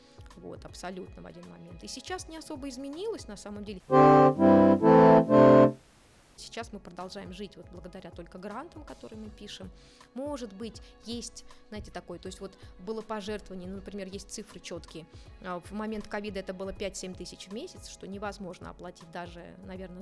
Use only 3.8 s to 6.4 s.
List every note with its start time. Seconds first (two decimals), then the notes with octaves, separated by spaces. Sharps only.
3.91 D3 C4 G4 C5
4.36 G2 G3 C4 E4
4.82 E3 A3 C4 E4 A4
5.28 C3 A3 D4 C5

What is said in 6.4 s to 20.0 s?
Сейчас мы продолжаем жить вот благодаря только грантам, которые мы пишем. Может быть, есть, знаете, такой, то есть вот было пожертвование, ну, например, есть цифры четкие. А, В момент ковида это было 5-7 тысяч в месяц, что невозможно оплатить даже, наверное,